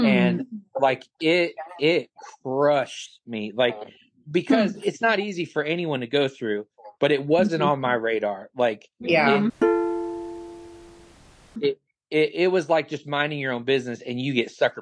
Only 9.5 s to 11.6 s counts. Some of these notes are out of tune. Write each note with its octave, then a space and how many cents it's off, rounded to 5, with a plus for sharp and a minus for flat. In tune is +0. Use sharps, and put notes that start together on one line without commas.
F4 -35 A4 +0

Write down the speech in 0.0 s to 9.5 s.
and like it it crushed me like because it's not easy for anyone to go through but it wasn't on my radar like Yeah.